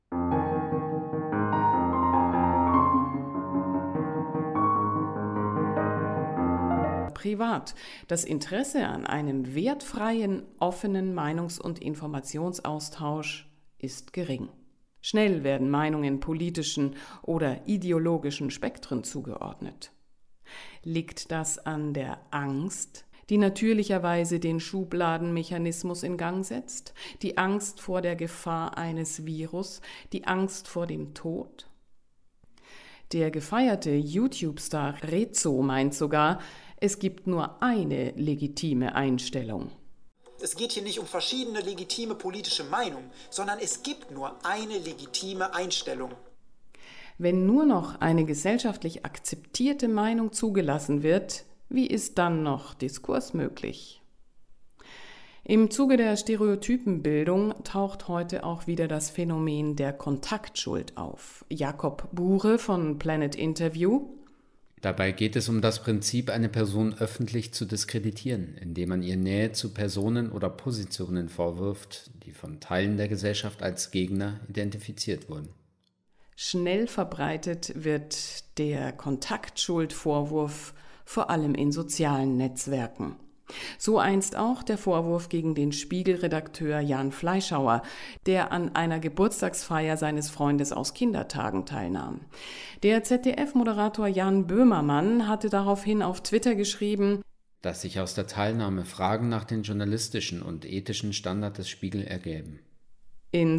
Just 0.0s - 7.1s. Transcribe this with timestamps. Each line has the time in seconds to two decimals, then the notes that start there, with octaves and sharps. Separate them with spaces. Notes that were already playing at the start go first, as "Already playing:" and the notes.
0.12 F2
0.31 D#3 G#5
0.51 D#3
0.72 D#3
0.92 D#3
1.13 D#3
1.32 G#2
1.53 D#3 A#5
1.73 F2
1.93 F2 C6
2.03 A#5
2.13 F2 G#5
2.32 F2 G#5
2.43 A#5
2.53 F2
2.67 C#6
2.74 C#3 C6
2.94 C#3
3.14 C#3
3.34 F#2
3.54 F#2
3.74 F#2
3.95 D#3
4.15 D#3
4.34 D#3
4.55 G#2 C#6
4.76 G#2
4.96 D#3
5.16 G#2
5.36 G#2
5.56 D#3
5.77 G#2 D#5
5.97 D#3
6.17 D#3
6.37 F2
6.57 F2
6.71 F5
6.77 D#3
6.84 D#5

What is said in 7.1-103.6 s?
privat, das Interesse an einem wertfreien, offenen Meinungs- und Informationsaustausch ist gering. Schnell werden Meinungen politischen oder ideologischen Spektren zugeordnet. Liegt das an der Angst, die natürlicherweise den Schubladenmechanismus in Gang setzt, die Angst vor der Gefahr eines Virus, die Angst vor dem Tod? Der gefeierte YouTube-Star Rezo meint sogar, es gibt nur eine legitime Einstellung. Es geht hier nicht um verschiedene legitime politische Meinungen, sondern es gibt nur eine legitime Einstellung. Wenn nur noch eine gesellschaftlich akzeptierte Meinung zugelassen wird, wie ist dann noch Diskurs möglich? Im Zuge der Stereotypenbildung taucht heute auch wieder das Phänomen der Kontaktschuld auf. Jakob Bure von Planet Interview. Dabei geht es um das Prinzip, eine Person öffentlich zu diskreditieren, indem man ihr Nähe zu Personen oder Positionen vorwirft, die von Teilen der Gesellschaft als Gegner identifiziert wurden. Schnell verbreitet wird der Kontaktschuldvorwurf vor allem in sozialen Netzwerken. So einst auch der Vorwurf gegen den Spiegelredakteur Jan Fleischhauer, der an einer Geburtstagsfeier seines Freundes aus Kindertagen teilnahm. Der ZDF-Moderator Jan Böhmermann hatte daraufhin auf Twitter geschrieben, dass sich aus der Teilnahme Fragen nach den journalistischen und ethischen Standard des Spiegel ergäben. In